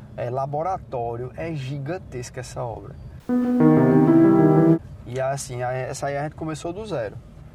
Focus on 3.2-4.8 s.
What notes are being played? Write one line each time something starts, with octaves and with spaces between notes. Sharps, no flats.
B3
B3
D#3
C3
D#3
E4
G3
D#3
E3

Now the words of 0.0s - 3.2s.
é laboratório. É gigantesca essa obra.